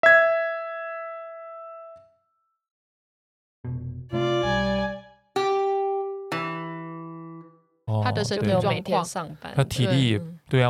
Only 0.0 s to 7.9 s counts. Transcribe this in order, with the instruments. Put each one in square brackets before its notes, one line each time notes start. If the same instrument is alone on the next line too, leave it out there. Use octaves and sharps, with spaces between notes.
[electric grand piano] E5 G#6
[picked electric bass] F1 B2
[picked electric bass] C3 A3 [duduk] F4 [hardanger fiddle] D5
[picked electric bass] B1 [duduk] G3 [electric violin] G#5
[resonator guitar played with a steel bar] G4
E3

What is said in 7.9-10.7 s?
他的身体状况，上班他体力也对，啊。